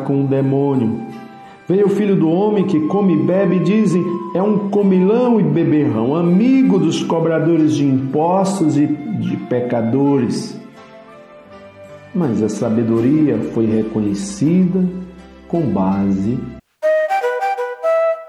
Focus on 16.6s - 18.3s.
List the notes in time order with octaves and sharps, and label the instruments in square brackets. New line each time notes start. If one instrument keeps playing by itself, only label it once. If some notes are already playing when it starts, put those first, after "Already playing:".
[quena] D#5
G5
B4
G5
B4
E5